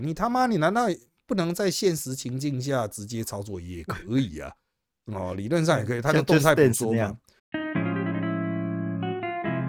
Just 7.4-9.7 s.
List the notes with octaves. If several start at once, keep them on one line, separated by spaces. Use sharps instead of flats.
D#4
A2 F3 G#3 C#4 E4
F4
G4
E4
D#4
E4
F#4
F4
C3 F3 G#3 E4